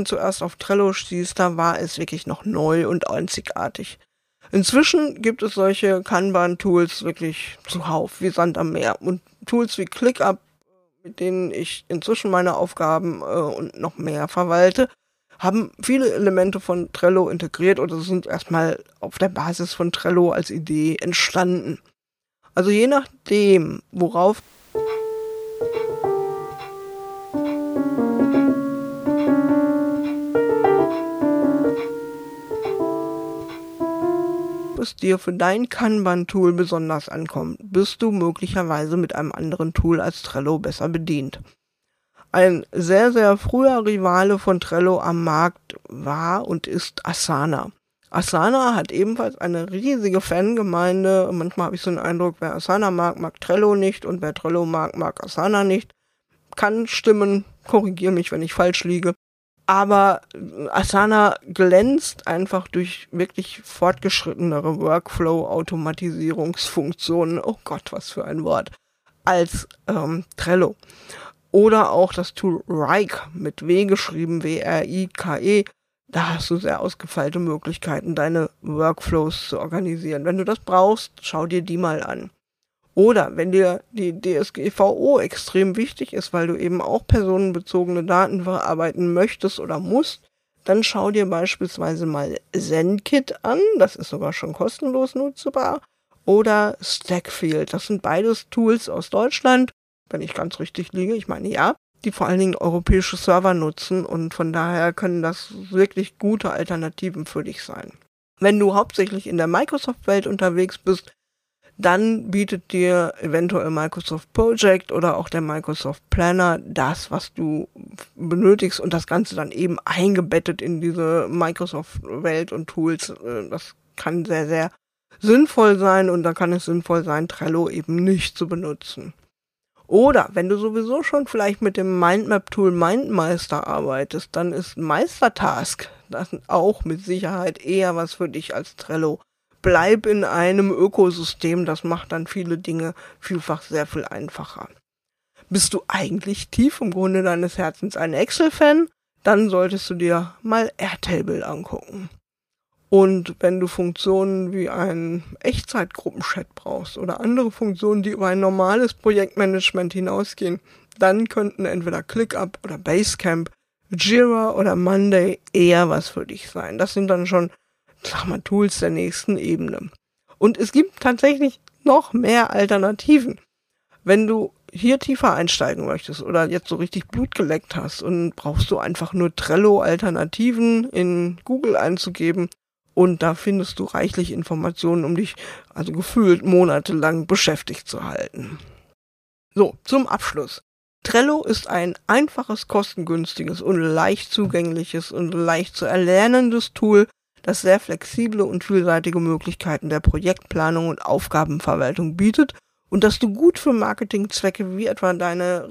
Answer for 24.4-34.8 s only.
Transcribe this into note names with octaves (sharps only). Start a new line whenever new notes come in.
A4
A#4
A4
A4
G4
D4
C#4
A#3
C#4
C#4
C#4
D4
C#4
D4
A#4
A4
G4
E4
D4
C#4
A#4
A4
G4
E4
E4
F4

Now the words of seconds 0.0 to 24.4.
zuerst auf Trello stieß, da war es wirklich noch neu und einzigartig. Inzwischen gibt es solche Kanban-Tools wirklich zuhauf, wie Sand am Meer. Und Tools wie ClickUp, mit denen ich inzwischen meine Aufgaben äh, und noch mehr verwalte, haben viele Elemente von Trello integriert oder sind erstmal auf der Basis von Trello als Idee entstanden. Also je nachdem, worauf